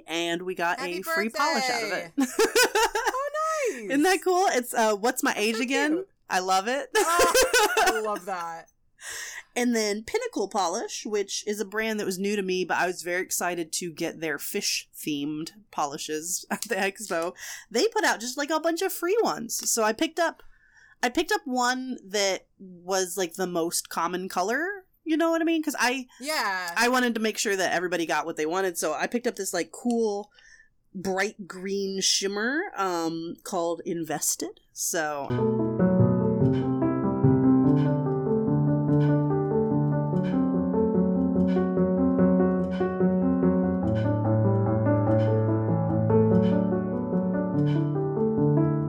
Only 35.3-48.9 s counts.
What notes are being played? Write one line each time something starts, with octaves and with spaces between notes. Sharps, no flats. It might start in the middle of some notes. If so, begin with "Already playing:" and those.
Already playing: B2
A3
E4
F#3
B2
A3
C3
C4
E4
G3
C3
C4
D3
D4
G4
A3
D3
D4
D3
D4
G4
A3
D3
D4
F#3
C4
F#3
A3
F#3
C4
F#3
F#4
F#3
C4
F#3
F#4
F#3
F#4
F#3
C4
F#3
F#4
A2
D4
A2
G3
A2
D4
A2
A3
E4
E3
A2
A3
F#3
D4
F#4
B3
F#3
D4
D3
E4
G4
A3
D3
E4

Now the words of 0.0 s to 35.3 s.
and we got happy a birthday. free polish out of it. oh, nice! Isn't that cool? It's uh, what's my age so again? Cute. I love it. oh, I love that. And then Pinnacle Polish, which is a brand that was new to me, but I was very excited to get their fish themed polishes at the expo. They put out just like a bunch of free ones. So I picked up I picked up one that was like the most common color. You know what I mean? Because I yeah I wanted to make sure that everybody got what they wanted, so I picked up this like cool bright green shimmer um called Invested. So